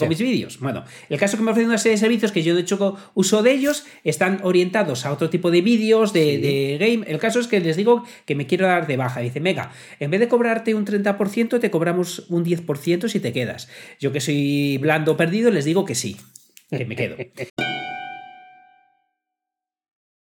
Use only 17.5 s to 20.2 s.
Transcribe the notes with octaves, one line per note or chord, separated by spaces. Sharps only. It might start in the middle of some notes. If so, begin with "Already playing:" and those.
F#5 G5